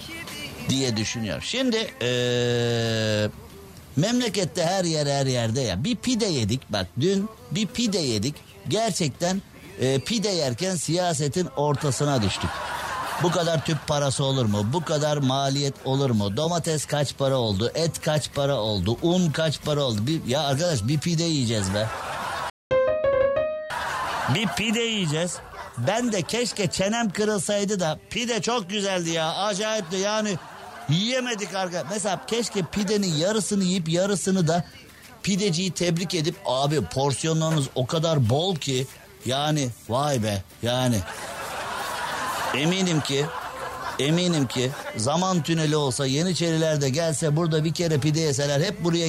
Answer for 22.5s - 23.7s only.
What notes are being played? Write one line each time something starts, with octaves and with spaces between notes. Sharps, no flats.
C5
D#5
C#5
C5
C#5
D#5